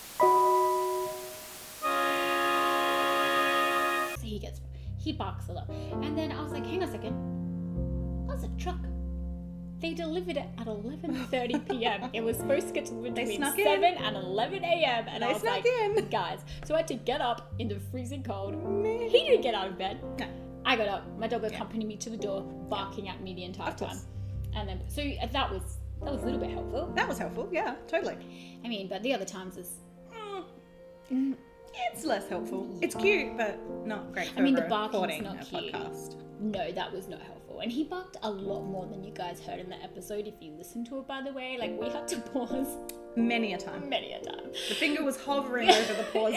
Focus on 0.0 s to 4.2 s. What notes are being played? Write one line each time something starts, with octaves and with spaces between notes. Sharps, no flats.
F#4 D#5 B5
C#4 F4 D#5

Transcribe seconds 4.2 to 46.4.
So he gets he barks a lot. And then I was like, hang on a second. That's a truck. They delivered it at 11:30 p.m. it was supposed to get delivered They between snuck in. 7 and 11 a.m. And I was like, in. guys. So I had to get up in the freezing cold. Meh. He didn't get out of bed. No. I got up. My dog accompanied me to the door, barking at me the entire time. And then, so that was that was a little bit helpful. That was helpful. Yeah, totally. I mean, but the other times is, Mm, It's less helpful. It's cute, but not great for I mean, the barking's not cute. podcast. no, that was not helpful. And he barked a lot more than you guys heard in the episode. If you listen to it, by the way, like we had to pause Many a time. many a time. The finger was hovering over the pause button.